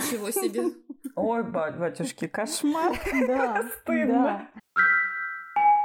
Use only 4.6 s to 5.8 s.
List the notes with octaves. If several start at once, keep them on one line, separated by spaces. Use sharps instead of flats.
E6 F6 G6 B6
G#5